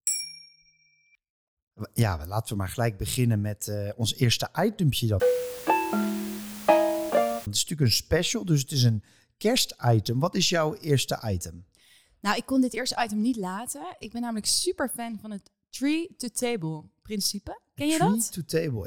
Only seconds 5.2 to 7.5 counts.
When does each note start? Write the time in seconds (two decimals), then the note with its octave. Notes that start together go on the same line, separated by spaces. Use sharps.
5.21 B4
5.67 E4 F#4 A5
5.93 G#3
6.68 E4 D#5 E5 G#5 A#5
7.12 A#3 D5 F5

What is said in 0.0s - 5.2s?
Ja, laten we maar gelijk beginnen met eh, ons eerste itempje dan.